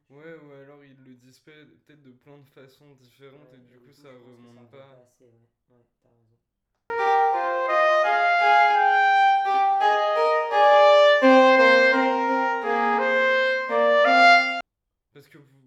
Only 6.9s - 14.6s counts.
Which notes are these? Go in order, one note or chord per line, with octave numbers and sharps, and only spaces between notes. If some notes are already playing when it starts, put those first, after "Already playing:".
Already playing: A#4
G4
F4 C5
F4 D#5
G#4 F5
G#4
G5
G4
G#4 D#5
A#4
G#4 D5
C4 C5
A#3 C5
C4 A#4
C4
A#3 G#4
C5
A#3 D5
C4 F5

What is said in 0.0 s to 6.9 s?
Ouais, ou alors ils le disent peut- peut-être de plein de façons différentes Ouais, et du coup ça remonte pas. assez, ouais. Ouais, t'as raison.